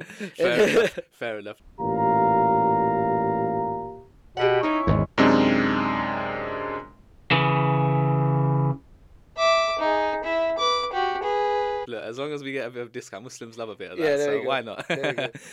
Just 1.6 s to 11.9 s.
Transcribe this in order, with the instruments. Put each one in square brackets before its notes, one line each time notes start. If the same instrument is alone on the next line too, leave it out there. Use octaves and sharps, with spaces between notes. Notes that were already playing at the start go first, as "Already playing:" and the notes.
[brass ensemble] A1 A#2 G4 F5 A#5
[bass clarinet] B2 [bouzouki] G4 G#4 F#5
[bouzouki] C#4 E4 C#5 [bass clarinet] D#4
[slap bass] G#1 E2 [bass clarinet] G#3
[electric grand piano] F#2 C3 G#3 C4 D4 D#4
[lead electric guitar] C#3 E3
[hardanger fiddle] E5 D6
D#4 G#4
E4 E5
B4 D6
F#4 G4
G#4 B4